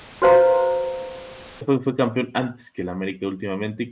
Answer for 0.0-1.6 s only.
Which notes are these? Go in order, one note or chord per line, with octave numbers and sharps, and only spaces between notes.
F#4 B4 C5 F5 A#5